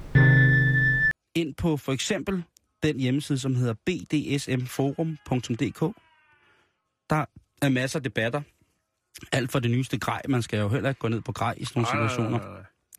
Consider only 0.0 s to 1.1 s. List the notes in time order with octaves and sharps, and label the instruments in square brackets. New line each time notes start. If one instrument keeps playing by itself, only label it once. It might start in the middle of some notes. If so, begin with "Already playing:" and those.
[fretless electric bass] C3 D#3 [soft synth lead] A6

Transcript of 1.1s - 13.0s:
ind på for eksempel den hjemmeside, som hedder bdsmforum.dk. Der er masser af debatter. Alt for det nyeste grej. Man skal jo heller ikke gå ned på grej i sådan nogle situationer.